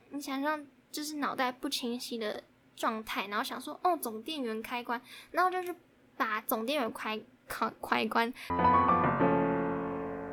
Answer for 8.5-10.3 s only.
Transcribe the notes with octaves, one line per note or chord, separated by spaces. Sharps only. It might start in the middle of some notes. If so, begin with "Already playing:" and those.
Already playing: F2 B5
F3 B3
B5
F2 C#6
F3 B3 D6
F#1
F3 A3 C#4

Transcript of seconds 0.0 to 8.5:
你想象，就是脑袋不清晰的状态，然后想说，哦，总电源开关，然后就是把总电源开开开关，